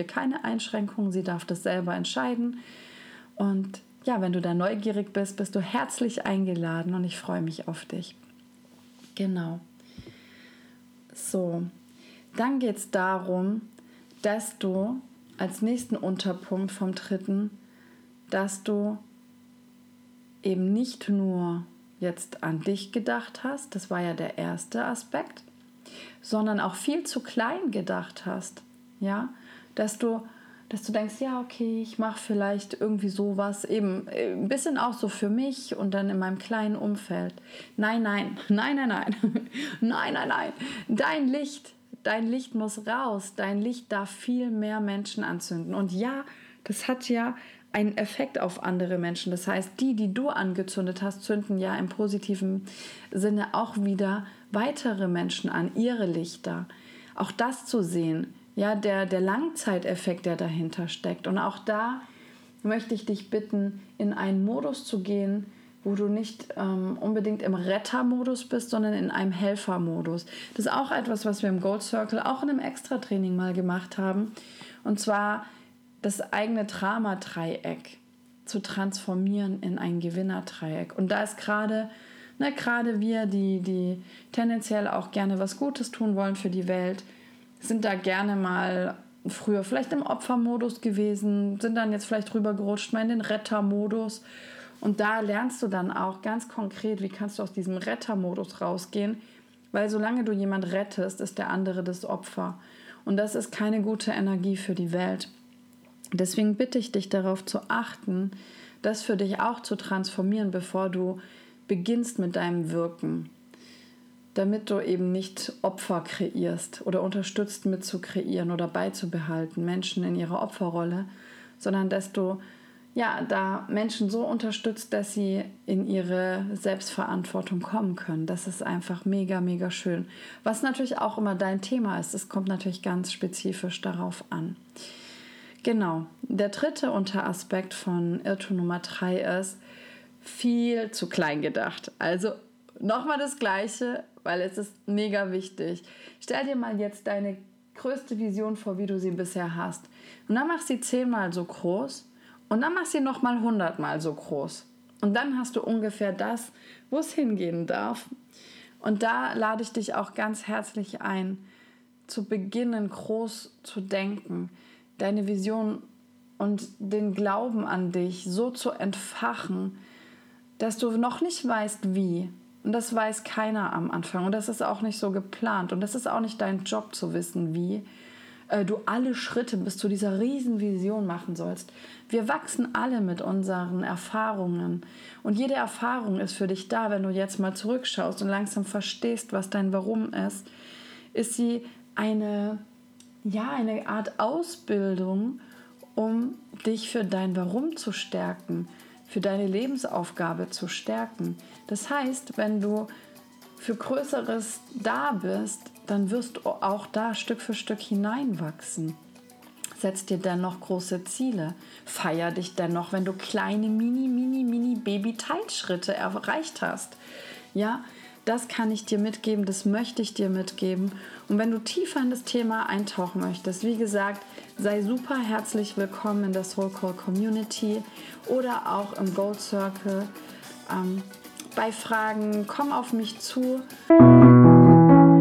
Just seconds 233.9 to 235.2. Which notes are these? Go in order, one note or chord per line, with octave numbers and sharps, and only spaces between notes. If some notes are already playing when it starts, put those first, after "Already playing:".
Already playing: E4
B2
B2
E3
E3
C#4